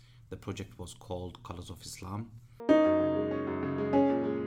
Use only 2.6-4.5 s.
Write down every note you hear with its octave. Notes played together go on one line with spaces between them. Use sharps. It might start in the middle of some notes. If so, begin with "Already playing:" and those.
Already playing: A#3
C#4 D#4
F#2
C#3
G#3
C#4
F#2
C#3
G#3
C#4 G#4
A#2
G#3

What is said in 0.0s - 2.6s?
The project was called Colors of Islam,